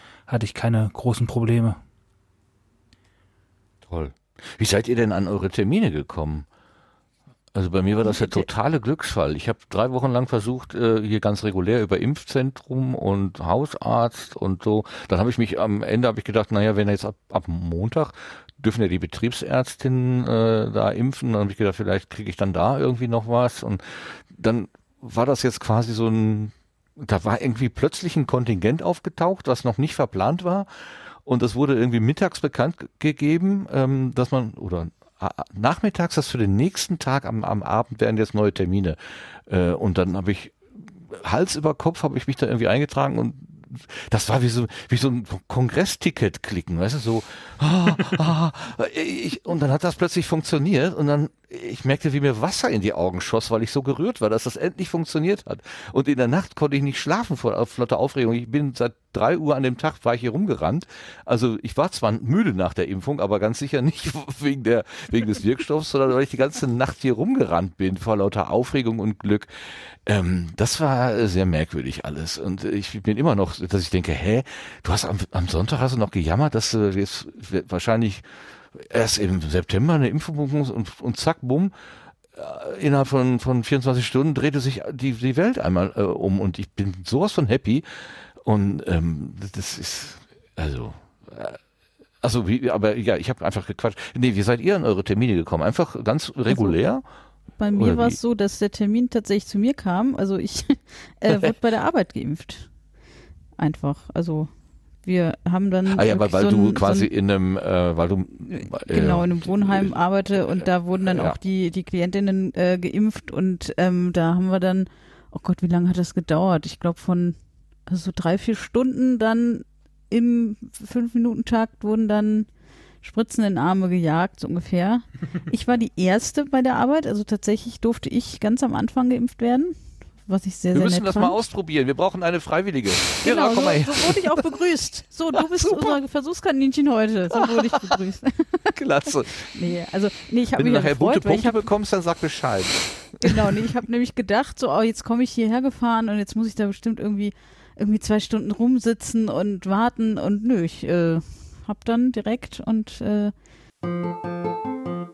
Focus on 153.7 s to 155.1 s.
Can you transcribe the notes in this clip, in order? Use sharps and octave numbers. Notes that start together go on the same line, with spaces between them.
F3
A4
F3
A4
C4
F3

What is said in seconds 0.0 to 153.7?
hatte ich keine großen Probleme. Toll. Wie seid ihr denn an eure Termine gekommen? Also bei mir war das der totale Glücksfall. Ich habe drei Wochen lang versucht, äh, hier ganz regulär über Impfzentrum und Hausarzt und so. Dann habe ich mich am Ende habe ich gedacht, naja, wenn jetzt ab, ab Montag dürfen ja die Betriebsärztinnen äh, da impfen. Dann habe ich gedacht, vielleicht kriege ich dann da irgendwie noch was. Und dann war das jetzt quasi so ein, da war irgendwie plötzlich ein Kontingent aufgetaucht, was noch nicht verplant war. Und das wurde irgendwie mittags bekannt ge- gegeben, ähm, dass man, oder nachmittags, dass für den nächsten Tag am, am Abend werden jetzt neue Termine. Äh, und dann habe ich Hals über Kopf habe ich mich da irgendwie eingetragen und das war wie so, wie so ein Kongressticket klicken, weißt du, so, ah, ah, ich, und dann hat das plötzlich funktioniert und dann, ich merkte, wie mir Wasser in die Augen schoss, weil ich so gerührt war, dass das endlich funktioniert hat. Und in der Nacht konnte ich nicht schlafen vor flotter Aufregung. Ich bin seit drei Uhr an dem Tag war ich hier rumgerannt. Also ich war zwar müde nach der Impfung, aber ganz sicher nicht wegen der, wegen des Wirkstoffs, sondern weil ich die ganze Nacht hier rumgerannt bin vor lauter Aufregung und Glück. Ähm, das war sehr merkwürdig alles. Und ich bin immer noch, dass ich denke, hä, du hast am, am Sonntag hast du noch gejammert, dass du jetzt wahrscheinlich erst im September eine Impfung und, und zack, bumm, äh, innerhalb von, von 24 Stunden drehte sich die, die Welt einmal äh, um und ich bin sowas von happy. Und ähm, das ist, also, äh, also wie, aber ja, ich habe einfach gequatscht. Nee, wie seid ihr an eure Termine gekommen? Einfach ganz regulär? Bei Oder mir war es so, dass der Termin tatsächlich zu mir kam. Also ich äh, wurde bei der Arbeit geimpft. Einfach. Also wir haben dann. ah ja, weil, weil so du ein- quasi so ein, in einem, äh, weil du genau äh, in einem Wohnheim arbeite und da wurden dann ja. auch die die Klientinnen äh, geimpft und ähm, da haben wir dann, oh Gott, wie lange hat das gedauert? Ich glaube von also so drei vier Stunden dann im fünf Minuten Takt wurden dann Spritzen in Arme gejagt so ungefähr. Ich war die erste bei der Arbeit, also tatsächlich durfte ich ganz am Anfang geimpft werden, was ich sehr wir sehr müssen nett das fand. mal ausprobieren. Wir brauchen eine Freiwillige. Genau, Ira, komm mal her. so wurde ich auch begrüßt. So, du bist unser Versuchskaninchen heute. So wurde ich begrüßt. Klasse. nee, also, nee, ich habe Wenn mich du ja nachher gute Punkte habe, bekommst, dann sag Bescheid. genau, nee, ich habe nämlich gedacht, so, oh, jetzt komme ich hierher gefahren und jetzt muss ich da bestimmt irgendwie, irgendwie zwei Stunden rumsitzen und warten und nö, ich, äh, hab dann direkt und äh,